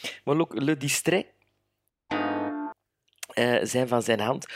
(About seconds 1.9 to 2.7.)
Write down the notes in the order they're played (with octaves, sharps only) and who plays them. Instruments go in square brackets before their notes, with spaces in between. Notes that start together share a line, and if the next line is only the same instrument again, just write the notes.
[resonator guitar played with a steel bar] G#2 B3 D#4 [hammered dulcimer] F3 A3 F5 [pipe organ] D4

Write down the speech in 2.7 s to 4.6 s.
uh, zijn van zijn hand.